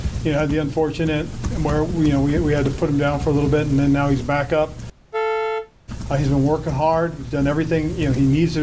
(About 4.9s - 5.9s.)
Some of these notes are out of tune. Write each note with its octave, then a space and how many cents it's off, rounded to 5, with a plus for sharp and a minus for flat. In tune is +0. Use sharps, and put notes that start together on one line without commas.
A4 +0 F5 -30